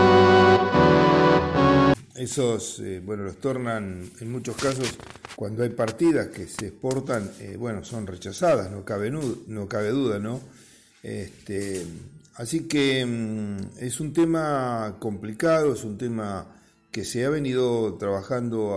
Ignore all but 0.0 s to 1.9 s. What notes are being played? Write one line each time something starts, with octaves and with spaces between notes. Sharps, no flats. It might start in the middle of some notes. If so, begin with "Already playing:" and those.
Already playing: G2 F#3 B3 F#4
E2 D3 F#3 B3
D2 C#3 F#3 C#4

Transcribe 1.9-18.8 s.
esos, bueno, los tornan en muchos casos cuando hay partidas que se exportan, bueno, son rechazadas, no cabe, no cabe duda, ¿no? Este, Así que mm, es un tema complicado, es un tema que se ha venido trabajando